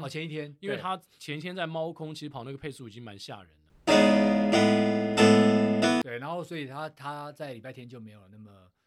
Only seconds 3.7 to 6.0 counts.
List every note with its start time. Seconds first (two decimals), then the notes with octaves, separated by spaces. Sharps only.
3.88 E2 C#3 G#3 B3 D#4
4.52 A2 G#3 B3
5.17 A2 G#3 B3 A4
5.82 E3 B3